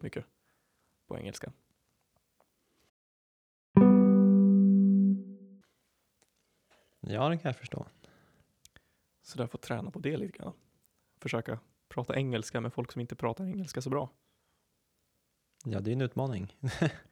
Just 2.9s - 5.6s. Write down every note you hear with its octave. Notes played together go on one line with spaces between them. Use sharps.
G3 B3